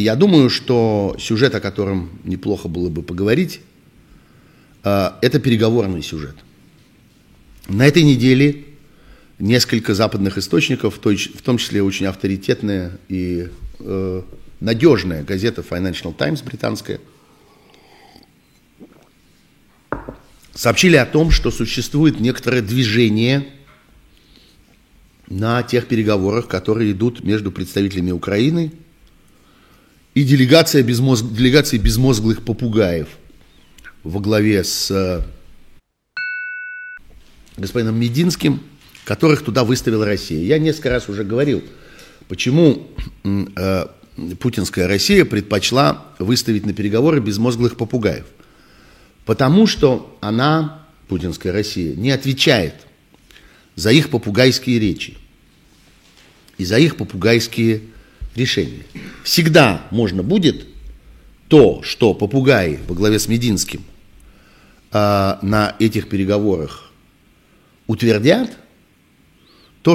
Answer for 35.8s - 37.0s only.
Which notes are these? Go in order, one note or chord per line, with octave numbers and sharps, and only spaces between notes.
F#6 C#7 E7